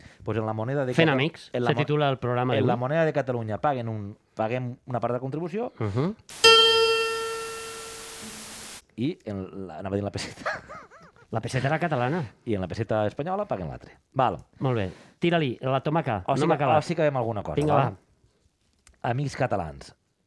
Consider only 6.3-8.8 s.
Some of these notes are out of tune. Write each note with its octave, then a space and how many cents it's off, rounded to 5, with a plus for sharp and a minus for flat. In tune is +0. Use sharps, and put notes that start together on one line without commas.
A4 +45